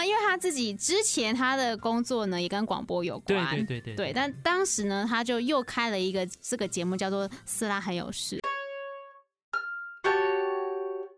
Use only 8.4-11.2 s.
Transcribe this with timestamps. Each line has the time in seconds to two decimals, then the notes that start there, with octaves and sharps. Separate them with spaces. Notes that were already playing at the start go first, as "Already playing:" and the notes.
8.44 C#5
9.53 F6
10.04 F#4 G4 C#5 A5